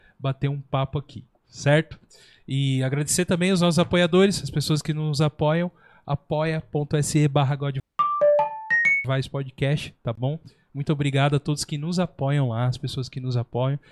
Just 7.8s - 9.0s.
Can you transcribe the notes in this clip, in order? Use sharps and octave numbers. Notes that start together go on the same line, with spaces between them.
D6
D5
A5
A#6
C#7